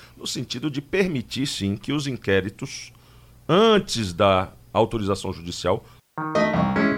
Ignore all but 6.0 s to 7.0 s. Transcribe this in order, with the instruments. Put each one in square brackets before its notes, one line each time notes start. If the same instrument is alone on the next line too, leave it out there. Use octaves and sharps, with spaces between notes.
[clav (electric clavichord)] D#3
[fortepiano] A3 D#5
C2 C#6
[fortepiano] G#3 [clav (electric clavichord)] C#4 E4